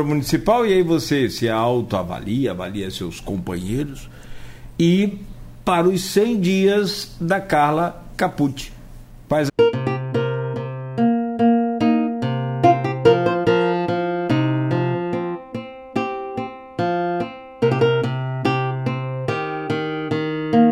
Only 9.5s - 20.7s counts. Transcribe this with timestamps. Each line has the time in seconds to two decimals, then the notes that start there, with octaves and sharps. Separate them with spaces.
9.59 A#4
9.73 C3
9.87 G4
10.14 C3 A#4
10.56 C3
10.98 A#3
11.39 A#3
11.80 A#3 D#4
12.22 C3
12.63 C4 F4
12.84 G4
13.05 F3 A#4
13.26 C5
13.47 F3 A#4
13.88 F3
14.29 C3 D#4
14.71 F3
15.13 C4
15.54 C4
15.96 C4 G4
16.37 C4
16.79 F3
17.20 C4
17.62 C3 A#4
17.71 G4
17.81 A#4
18.03 C3
18.45 C3 G4
18.86 C4
19.28 D#3 G4
19.70 D#3
20.11 D#3
20.53 A#3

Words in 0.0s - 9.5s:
Municipal, e aí você se autoavalia, avalia seus companheiros, e para os 100 dias da Carla Capucci. Quais